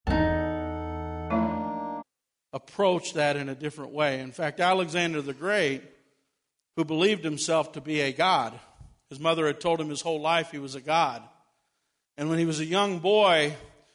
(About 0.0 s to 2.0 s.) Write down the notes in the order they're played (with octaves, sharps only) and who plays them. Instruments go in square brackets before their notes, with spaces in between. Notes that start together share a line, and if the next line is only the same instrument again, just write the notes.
[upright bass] E2 [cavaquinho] D#4 A5 [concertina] A4 F#5
[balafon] F3 A3 E4 [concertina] A#3 D4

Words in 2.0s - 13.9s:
approached that in a different way. In fact, Alexander the Great, who believed himself to be a god, his mother had told him his whole life he was a god. And when he was a young boy,